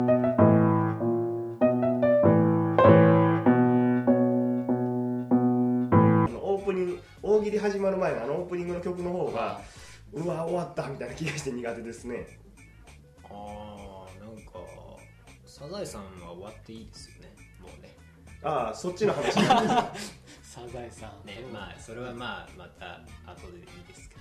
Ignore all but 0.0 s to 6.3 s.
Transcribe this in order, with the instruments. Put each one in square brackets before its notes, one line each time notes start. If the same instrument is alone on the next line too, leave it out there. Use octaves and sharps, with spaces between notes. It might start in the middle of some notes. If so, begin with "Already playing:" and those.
Already playing: [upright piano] B2
D#5
E5
A2 E3 D#5
A#2
B2 D#5
E5
D5
A2 E3
C5
A2 E3 C#5
B2
B2 C#5
B2
B2
A2 E3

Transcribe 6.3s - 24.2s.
あのオープニング大喜利始まる前のあのオープニングの曲の方がうわ終わったみたいな気がして苦手ですね。ああなんかサザエさんは終わっていいですよね。もうね。ああそっちの話。サザエさんねまあそれはまあまた後でいいですけど。